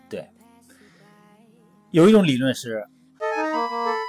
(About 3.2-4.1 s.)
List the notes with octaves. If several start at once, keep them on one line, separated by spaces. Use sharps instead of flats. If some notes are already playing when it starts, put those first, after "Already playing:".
A4 D#5
G#5
D#4
A#5
A#3 B5
A#3
A4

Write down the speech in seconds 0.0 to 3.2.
对，有一种理论是，